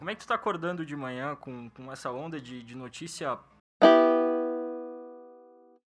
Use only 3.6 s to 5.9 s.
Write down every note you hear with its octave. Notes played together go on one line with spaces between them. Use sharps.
B3 E4 G4